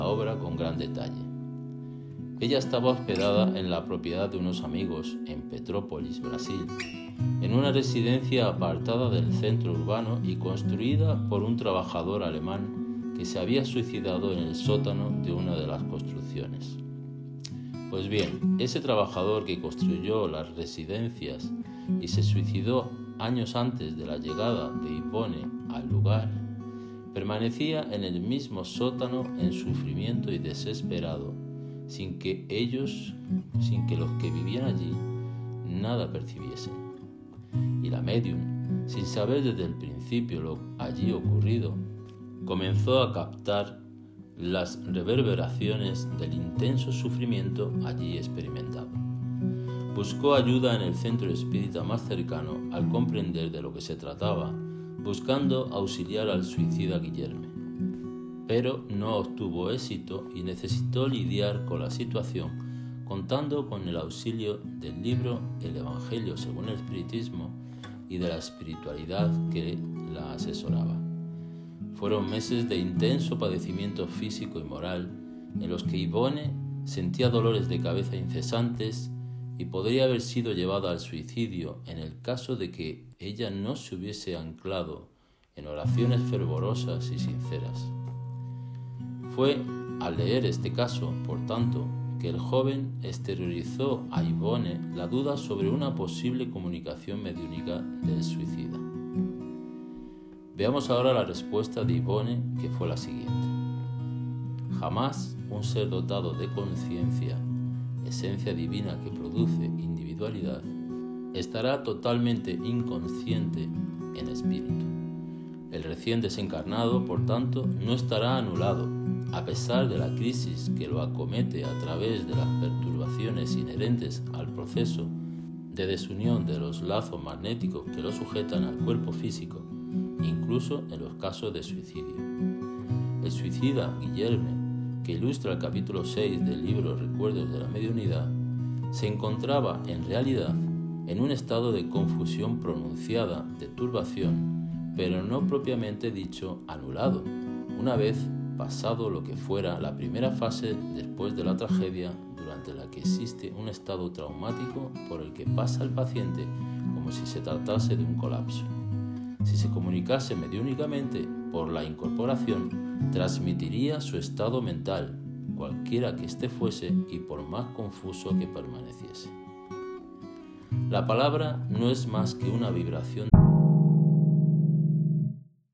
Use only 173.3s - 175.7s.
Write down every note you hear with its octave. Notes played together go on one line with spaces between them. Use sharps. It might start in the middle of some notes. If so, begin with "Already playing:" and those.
C3 D#3 F3 G#3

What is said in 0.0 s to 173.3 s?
obra con gran detalle. Ella estaba hospedada en la propiedad de unos amigos en Petrópolis, Brasil, en una residencia apartada del centro urbano y construida por un trabajador alemán que se había suicidado en el sótano de una de las construcciones. Pues bien, ese trabajador que construyó las residencias y se suicidó años antes de la llegada de Ivone al lugar, permanecía en el mismo sótano en sufrimiento y desesperado, sin que ellos, sin que los que vivían allí, nada percibiesen. Y la medium, sin saber desde el principio lo allí ocurrido, comenzó a captar las reverberaciones del intenso sufrimiento allí experimentado. Buscó ayuda en el centro espírita más cercano al comprender de lo que se trataba, buscando auxiliar al suicida Guillerme. Pero no obtuvo éxito y necesitó lidiar con la situación contando con el auxilio del libro El Evangelio según el Espiritismo y de la espiritualidad que la asesoraba. Fueron meses de intenso padecimiento físico y moral en los que Ivone sentía dolores de cabeza incesantes y podría haber sido llevada al suicidio en el caso de que ella no se hubiese anclado en oraciones fervorosas y sinceras. Fue al leer este caso, por tanto, que el joven exteriorizó a Ivone la duda sobre una posible comunicación mediúnica del suicida. Veamos ahora la respuesta de Ivone, que fue la siguiente. Jamás un ser dotado de conciencia esencia divina que produce individualidad, estará totalmente inconsciente en espíritu. El recién desencarnado, por tanto, no estará anulado, a pesar de la crisis que lo acomete a través de las perturbaciones inherentes al proceso de desunión de los lazos magnéticos que lo sujetan al cuerpo físico, incluso en los casos de suicidio. El suicida Guillermo que ilustra el capítulo 6 del libro Recuerdos de la Mediunidad, se encontraba en realidad en un estado de confusión pronunciada, de turbación, pero no propiamente dicho anulado, una vez pasado lo que fuera la primera fase después de la tragedia durante la que existe un estado traumático por el que pasa el paciente como si se tratase de un colapso. Si se comunicase mediúnicamente por la incorporación, transmitiría su estado mental, cualquiera que éste fuese y por más confuso que permaneciese. La palabra no es más que una vibración